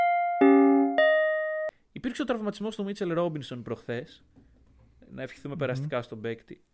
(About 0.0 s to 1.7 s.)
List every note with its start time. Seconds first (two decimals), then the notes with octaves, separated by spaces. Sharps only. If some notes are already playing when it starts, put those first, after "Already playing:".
Already playing: F5
0.41 C#4 G4
0.98 D#5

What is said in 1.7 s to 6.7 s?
Υπήρξε ο τραυματισμός του Μίτσελ Ρόμπινσον προχθές, να ευχηθούμε περαστικά στον παίκτη.